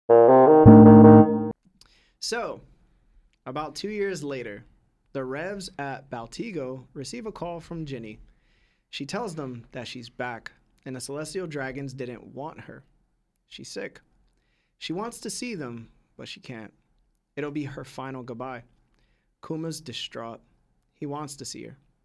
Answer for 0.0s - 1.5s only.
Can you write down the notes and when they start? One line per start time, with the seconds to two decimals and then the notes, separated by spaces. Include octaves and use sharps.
0.09 A#2
0.29 C3
0.47 D#3
0.65 A2 D#3 A3 D4
0.85 D#3
1.03 D#3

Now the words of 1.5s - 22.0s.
So, about two years later, the Revs at Baltigo receive a call from Ginny. She tells them that she's back and the Celestial Dragons didn't want her. She's sick. She wants to see them, but she can't. It'll be her final goodbye. Kuma's distraught. He wants to see her.